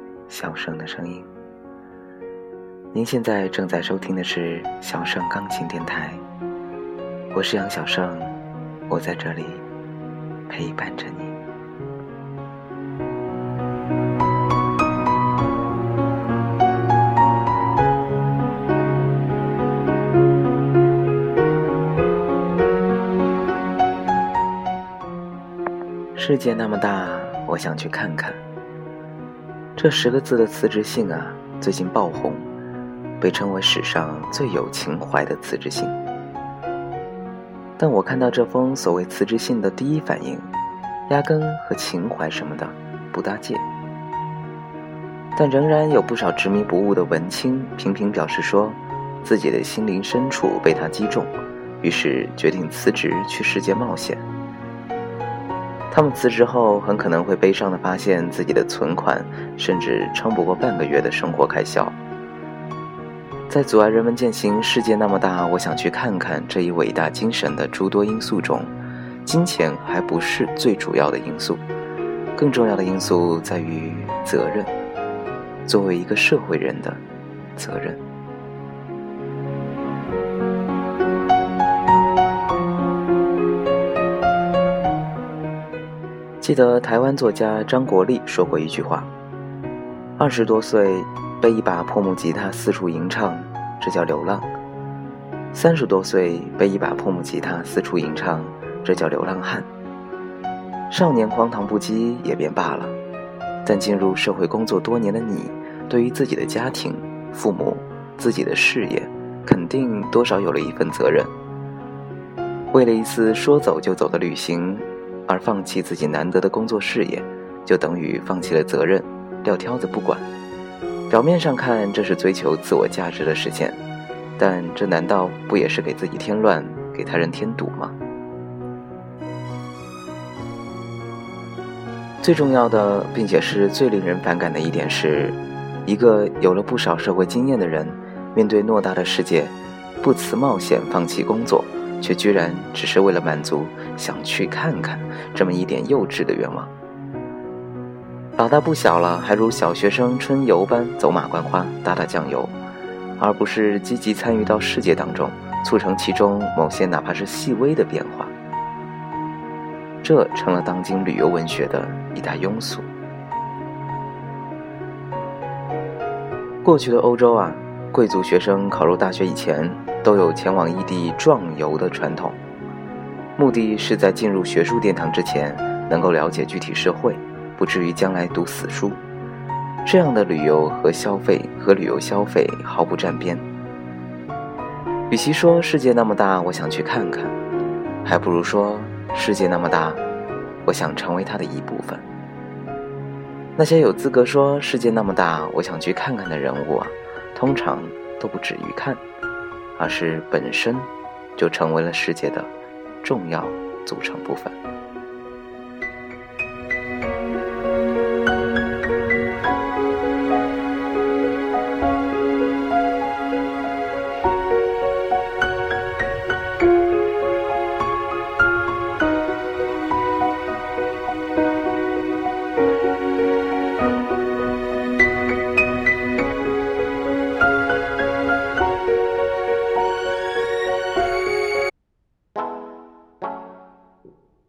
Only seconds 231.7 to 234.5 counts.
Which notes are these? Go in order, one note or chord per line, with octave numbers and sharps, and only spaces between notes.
G#3 B3 E4 A4
F#3 A3 C#4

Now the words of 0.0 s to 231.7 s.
小盛的声音。您现在正在收听的是小盛钢琴电台，我是杨小盛，我在这里陪伴着你。世界那么大，我想去看看。这十个字的辞职信啊，最近爆红，被称为史上最有情怀的辞职信。但我看到这封所谓辞职信的第一反应，压根和情怀什么的不搭界。但仍然有不少执迷不悟的文青频频表示说，自己的心灵深处被他击中，于是决定辞职去世界冒险。他们辞职后，很可能会悲伤地发现自己的存款甚至撑不过半个月的生活开销。在阻碍人们践行“世界那么大，我想去看看”这一伟大精神的诸多因素中，金钱还不是最主要的因素，更重要的因素在于责任，作为一个社会人的责任。记得台湾作家张国立说过一句话：“二十多岁背一把破木吉他四处吟唱，这叫流浪；三十多岁背一把破木吉他四处吟唱，这叫流浪汉。少年荒唐不羁也便罢了，但进入社会工作多年的你，对于自己的家庭、父母、自己的事业，肯定多少有了一份责任。为了一次说走就走的旅行。”而放弃自己难得的工作事业，就等于放弃了责任，撂挑子不管。表面上看，这是追求自我价值的实现，但这难道不也是给自己添乱，给他人添堵吗？最重要的，并且是最令人反感的一点是，一个有了不少社会经验的人，面对偌大的世界，不辞冒险放弃工作。却居然只是为了满足想去看看这么一点幼稚的愿望。老大不小了，还如小学生春游般走马观花、打打酱油，而不是积极参与到世界当中，促成其中某些哪怕是细微的变化。这成了当今旅游文学的一大庸俗。过去的欧洲啊。贵族学生考入大学以前，都有前往异地壮游的传统，目的是在进入学术殿堂之前，能够了解具体社会，不至于将来读死书。这样的旅游和消费和旅游消费毫不沾边。与其说世界那么大，我想去看看，还不如说世界那么大，我想成为它的一部分。那些有资格说世界那么大，我想去看看的人物啊。通常都不止于看，而是本身就成为了世界的重要组成部分。